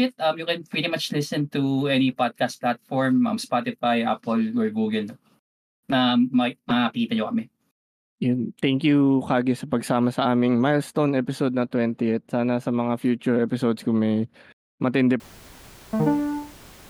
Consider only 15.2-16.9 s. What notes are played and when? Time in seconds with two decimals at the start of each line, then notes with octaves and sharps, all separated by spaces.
15.93 A3
15.99 D#3
16.06 D4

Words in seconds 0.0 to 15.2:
it. Um, you can pretty much listen to any podcast platform, um, Spotify, Apple, or Google na ma- makikita nyo kami. Yun. Thank you, Kage, sa pagsama sa aming milestone episode na 20th. Sana sa mga future episodes kung may matindi